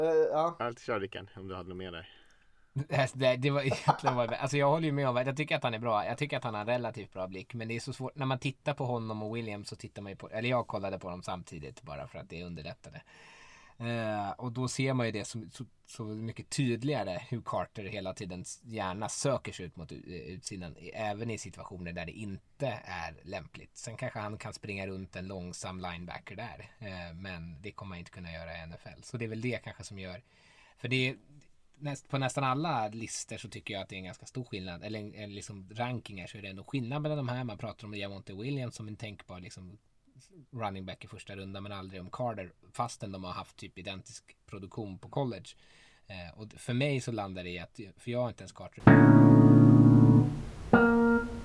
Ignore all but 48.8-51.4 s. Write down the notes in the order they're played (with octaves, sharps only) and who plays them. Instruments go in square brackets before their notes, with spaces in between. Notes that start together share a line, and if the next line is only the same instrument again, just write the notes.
[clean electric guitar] A#2 D3 A3 B3 C#4 D#4
A#3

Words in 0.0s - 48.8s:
Ja. Ja, kör Rickard om du hade något mer där. Alltså, det, det var egentligen bara, Alltså jag håller ju med om Jag tycker att han är bra. Jag tycker att han har relativt bra blick. Men det är så svårt. När man tittar på honom och Williams så tittar man ju på. Eller jag kollade på dem samtidigt bara för att det underlättade. Uh, och då ser man ju det som, så, så, mycket tydligare hur Carter hela tiden gärna söker sig ut mot utsidan. Även i situationer där det inte är lämpligt. Sen kanske han kan springa runt en långsam linebacker där. Uh, men det kommer han inte kunna göra i NFL. Så det är väl det kanske som gör. För det, näst, på nästan alla listor så tycker jag att det är en ganska stor skillnad. Eller, eller liksom rankingar så är det ändå skillnad mellan de här. Man pratar om Javonte Williams som en tänkbar liksom running back i första rundan men aldrig om Carter fastän de har haft typ identisk produktion på college. Eh, och för mig så landar det i att, för jag har inte ens Carter